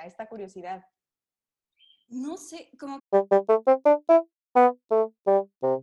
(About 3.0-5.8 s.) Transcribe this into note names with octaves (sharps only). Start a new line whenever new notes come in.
G3
G3
A3
C4
D4
E4
B3
A3
G3
C3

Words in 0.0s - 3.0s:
esta curiosidad? No sé, como